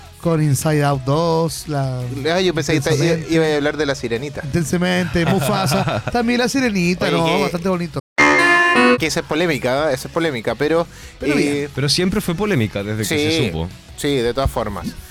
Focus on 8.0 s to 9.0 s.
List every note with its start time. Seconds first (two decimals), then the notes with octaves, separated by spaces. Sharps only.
8.18 D2 C7
8.38 F4
8.75 B3 F#4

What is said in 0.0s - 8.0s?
con Inside Out 2, la Ah, yo pensé que iba, a hablar de la sirenita. intensamente, Mufasa, también la sirenita, Oye, no, que- bastante bonito.